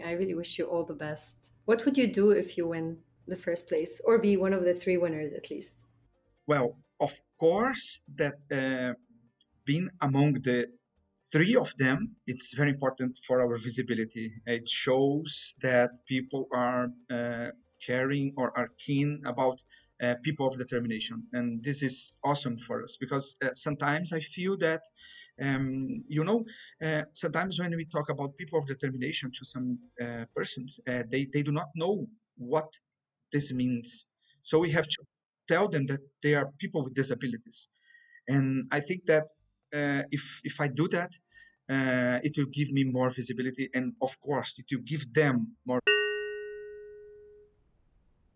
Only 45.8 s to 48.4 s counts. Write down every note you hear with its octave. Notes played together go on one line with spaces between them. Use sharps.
G#4 F#6 A#6 E7 F7